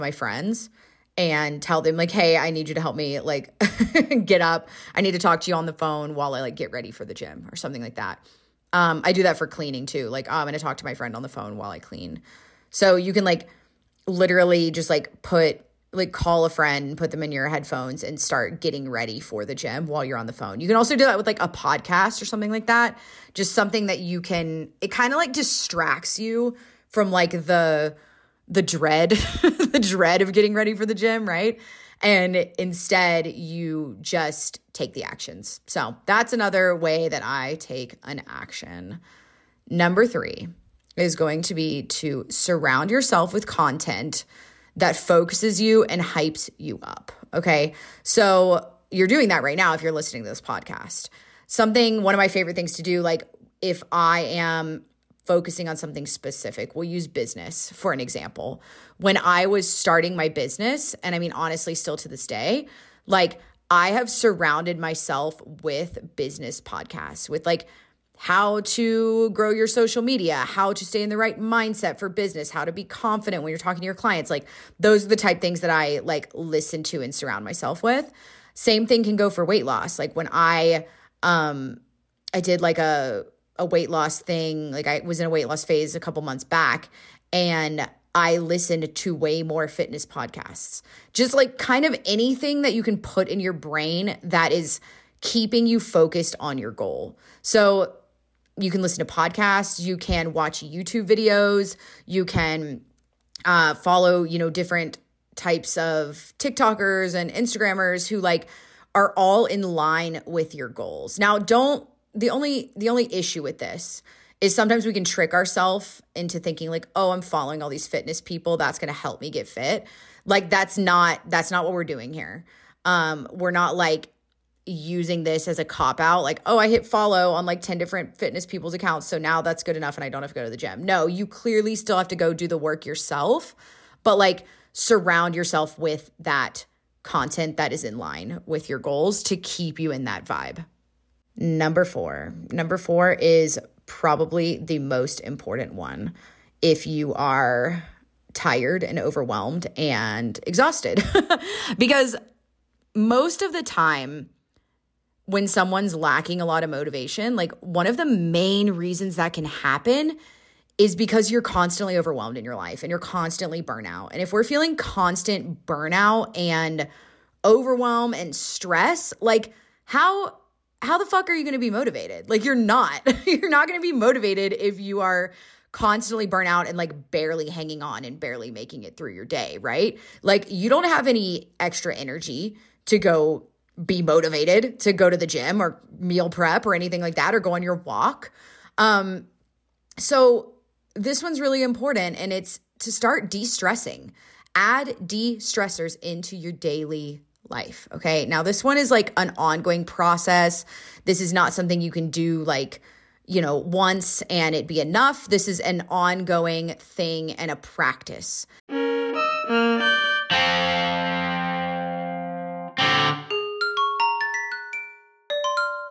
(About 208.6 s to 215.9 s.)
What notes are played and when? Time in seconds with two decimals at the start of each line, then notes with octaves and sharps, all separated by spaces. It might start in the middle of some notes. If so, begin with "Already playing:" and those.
208.70 C#4 A#4
209.16 D#5 E6
209.47 A#3 F6
209.79 D5 G6
210.31 F3 C4
212.78 D3 C4
213.31 G#4
213.61 F6
213.77 C#6
214.00 A#5
214.21 A6
214.34 B6
214.52 F#6
214.73 D7
215.30 D5
215.44 C6
215.57 F6